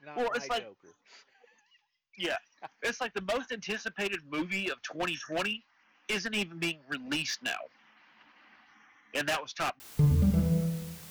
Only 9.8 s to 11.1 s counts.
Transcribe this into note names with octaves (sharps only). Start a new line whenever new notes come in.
D3
E2
G3
E3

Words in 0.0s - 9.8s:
not Well, my it's like- Joker. Yeah. It's like the most anticipated movie of 2020 isn't even being released now. And that was Top